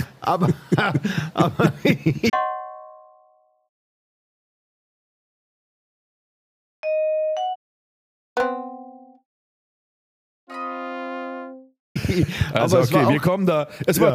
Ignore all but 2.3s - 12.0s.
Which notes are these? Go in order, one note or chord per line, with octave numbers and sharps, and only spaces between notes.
C#5 D#5 F#5 C6 C#6
D#5
F#5
B3 C4
C4 D#4 F4 D#5 B5